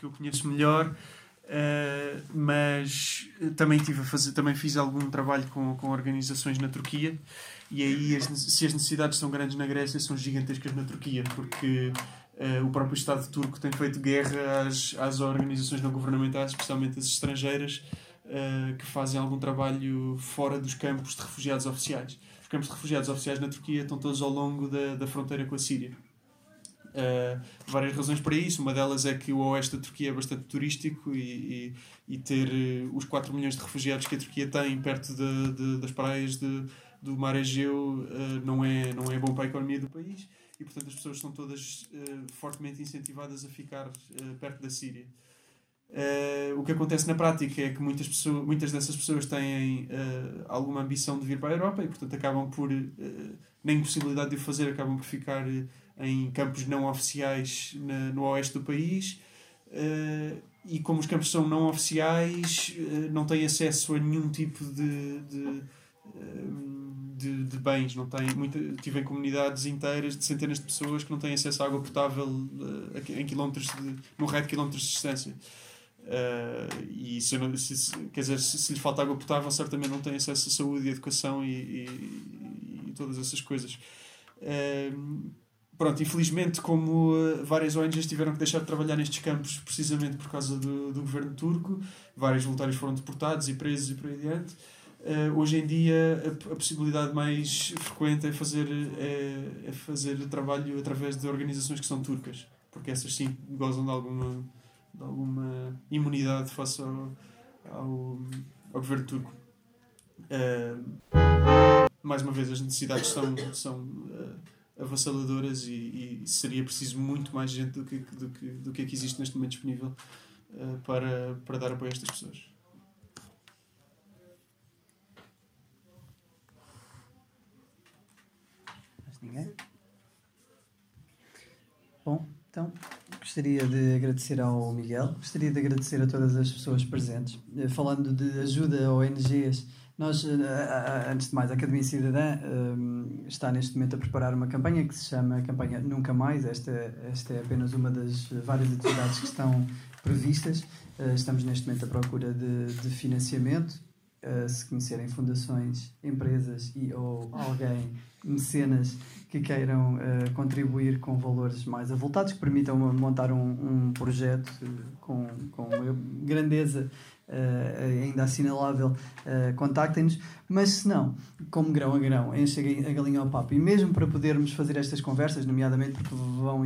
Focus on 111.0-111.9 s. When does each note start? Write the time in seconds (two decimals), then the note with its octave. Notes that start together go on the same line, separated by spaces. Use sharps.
111.14 E2 D3 G#4 B4
111.46 C4 D#4 A4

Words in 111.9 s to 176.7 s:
mais uma vez, as necessidades são, são avassaladoras e, e, seria preciso muito mais gente do que, do que, do que, é que existe neste momento disponível uh, para, para dar apoio a estas pessoas. Mais ninguém? Bom, então gostaria de agradecer ao Miguel, gostaria de agradecer a todas as pessoas presentes. Eh, falando de ajuda a ONGs nós, eh, antes de mais, a Academia Cidadã está neste momento a preparar uma campanha que se chama Campanha Nunca Mais. Esta, esta é apenas uma das várias atividades que estão previstas. Eh, estamos neste momento à procura de, de financiamento. Eh, se conhecerem fundações, empresas e ou alguém, mecenas, que queiram contribuir com valores mais avultados, que permitam montar um, um projeto com, com grandeza uh, ainda assinalável, uh, contactem-nos. Mas se não, como grão a grão, enche a galinha ao papo. E mesmo para podermos fazer estas conversas, nomeadamente porque vão